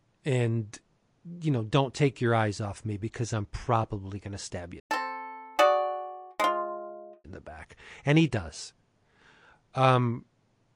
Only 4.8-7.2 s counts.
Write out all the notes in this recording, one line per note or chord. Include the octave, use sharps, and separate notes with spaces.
C4 A4
F#4 G#4 D5
G#3 F4